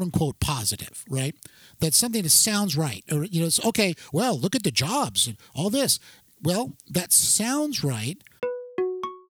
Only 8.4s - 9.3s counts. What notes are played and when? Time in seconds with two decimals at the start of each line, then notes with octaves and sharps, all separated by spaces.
8.43 B4
8.78 F#4
9.03 C#6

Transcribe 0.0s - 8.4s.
unquote positive, right? That's something that sounds right, or you know, it's okay. Well, look at the jobs and all this. Well, that sounds right,